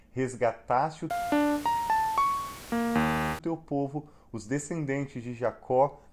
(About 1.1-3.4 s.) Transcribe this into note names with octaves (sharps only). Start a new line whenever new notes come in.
F5
D4
A#5
A5
C#6
A#3
D#2